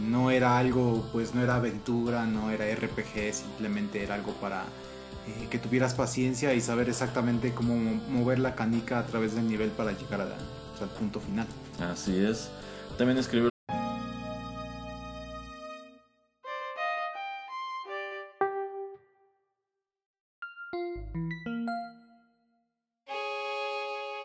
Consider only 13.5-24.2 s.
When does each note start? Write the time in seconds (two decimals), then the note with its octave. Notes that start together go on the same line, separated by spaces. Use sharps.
13.69 A#1 C#3 G3 A#3 C4 D#5 G#5 D#6
16.45 C5 D5
16.76 D#5 F5
17.14 G5
17.50 C6
17.85 G4 D5
18.41 G4
20.42 F6
20.73 F4
20.96 G#1
21.15 E3
21.31 B6
21.46 A#3
21.68 F5
23.08 G#4 C#5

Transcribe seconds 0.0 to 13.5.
no era algo, pues no era aventura, no era RPG, simplemente era algo para eh, que tuvieras paciencia y saber exactamente cómo mover la canica a través del nivel para llegar al punto final. Así es. También escribió